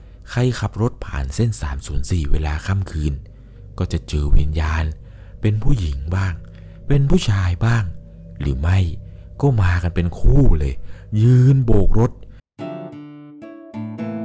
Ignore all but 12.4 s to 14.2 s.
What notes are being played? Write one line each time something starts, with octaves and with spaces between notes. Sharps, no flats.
D3 F3 F#3 C4 G4 E5
D3
E4 C#5
A2 D4
A2 C3 E3 A3 A#3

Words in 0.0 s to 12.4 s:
ใครขับรถผ่านเส้น 304 เวลาค่ำคืน ก็จะเจอวิญญาณเป็นผู้หญิงบ้างเป็นผู้ชายบ้างหรือไม่ก็มากันเป็นคู่เลยยืนโบกรถ